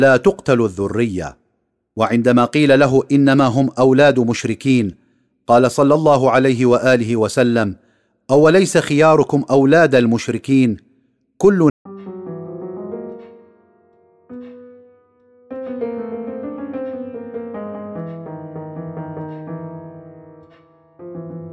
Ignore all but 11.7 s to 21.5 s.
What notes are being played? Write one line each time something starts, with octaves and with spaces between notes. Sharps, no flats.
G3
F#3
E3
F3
F#3
G#3
A#3
B3
C4
B3
A#3
A3
A#3
C4
D4
C#4
C4
B3
A#3
A#3
G#3
G#3
E3
D#3
D#3
E3
D#3
D#3
E3
F3
E3
E3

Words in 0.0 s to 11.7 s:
لا تقتل الذرية؟ وعندما قيل له إنما هم أولاد مشركين قال صلى الله عليه وآله وسلم أوليس خياركم أولاد المشركين؟ كل